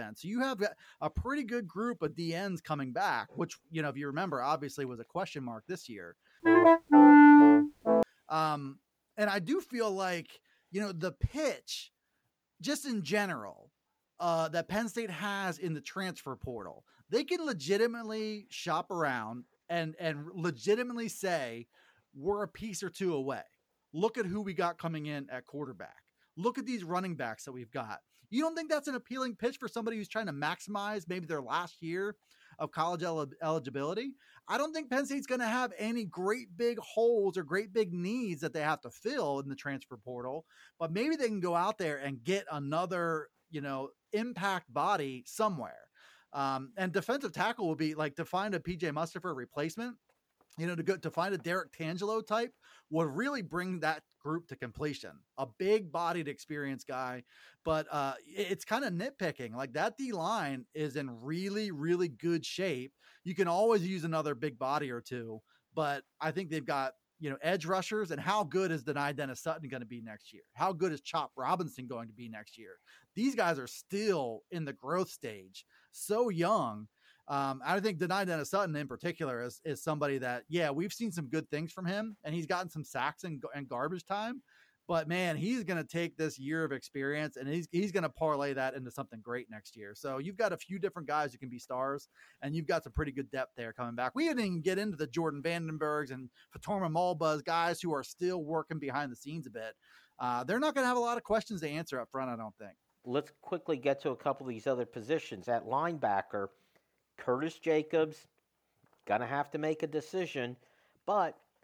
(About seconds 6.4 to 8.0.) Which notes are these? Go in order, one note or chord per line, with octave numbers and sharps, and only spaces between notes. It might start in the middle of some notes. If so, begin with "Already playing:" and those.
A2 E4
F4
E4
E3 A3 C4 D4
A2
E3 A3 C4